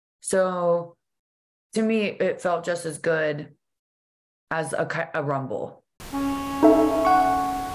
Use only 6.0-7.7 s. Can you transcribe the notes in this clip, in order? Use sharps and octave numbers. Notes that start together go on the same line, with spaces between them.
C#4
D#4 A4 E5
F#5 C#6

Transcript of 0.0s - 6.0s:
So to me, it felt just as good as a, a Rumble,